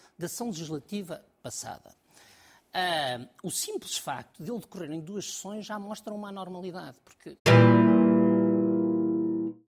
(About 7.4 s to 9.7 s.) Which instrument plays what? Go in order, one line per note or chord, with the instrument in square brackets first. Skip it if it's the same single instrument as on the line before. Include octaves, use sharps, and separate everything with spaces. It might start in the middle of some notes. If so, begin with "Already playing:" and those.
[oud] A#2 E3 G3